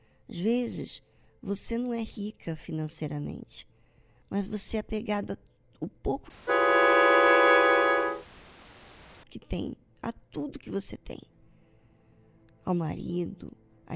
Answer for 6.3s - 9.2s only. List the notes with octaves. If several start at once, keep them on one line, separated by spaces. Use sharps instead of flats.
E4 F4 G4 G#4 B4 C#5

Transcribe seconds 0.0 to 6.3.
Às vezes, você não é rica financeiramente, mas você é apegado ao pouco